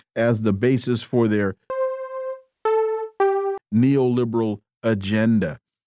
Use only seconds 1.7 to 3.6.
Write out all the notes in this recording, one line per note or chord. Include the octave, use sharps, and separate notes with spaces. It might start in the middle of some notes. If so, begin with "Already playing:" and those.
Already playing: C5
A4
G4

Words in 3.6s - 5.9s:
neoliberal agenda.